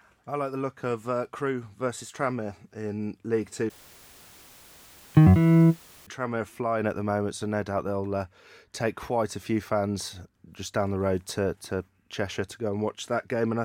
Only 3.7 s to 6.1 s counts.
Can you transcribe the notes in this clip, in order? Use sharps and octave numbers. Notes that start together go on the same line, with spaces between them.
D#3
F#2
E3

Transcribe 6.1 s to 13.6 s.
Tranmere flying at the moment, so no doubt they'll uh, take quite a few fans just down the road to, to Cheshire to go and watch that game, and I